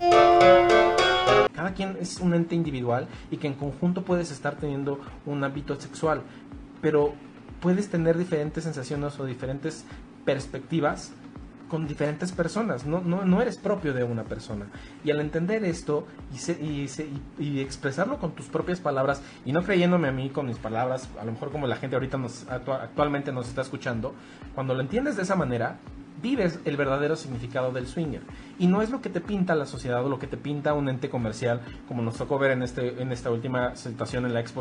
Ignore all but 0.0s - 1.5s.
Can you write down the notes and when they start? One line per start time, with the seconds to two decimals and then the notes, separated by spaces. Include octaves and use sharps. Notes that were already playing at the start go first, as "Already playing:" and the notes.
Already playing: F4
0.12 A3 D4
0.41 F#3
0.70 A3 D4
0.98 F3 F#4
1.27 G#3 C4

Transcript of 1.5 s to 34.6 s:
Cada quien es un ente individual y que en conjunto puedes estar teniendo un ámbito sexual, pero puedes tener diferentes sensaciones o diferentes perspectivas con diferentes personas, no, no, no, eres propio de una persona. Y al entender esto y, se, y, se, y, y, expresarlo con tus propias palabras y no creyéndome a mí con mis palabras, a lo mejor como la gente ahorita nos, actualmente nos está escuchando, cuando lo entiendes de esa manera, vives el verdadero significado del swinger. Y no es lo que te pinta la sociedad o lo que te pinta un ente comercial, como nos tocó ver en, este, en esta última situación en la Expo